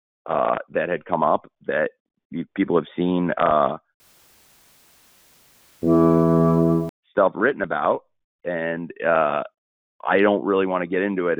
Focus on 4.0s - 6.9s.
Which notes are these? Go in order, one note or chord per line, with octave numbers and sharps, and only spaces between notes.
E2 E3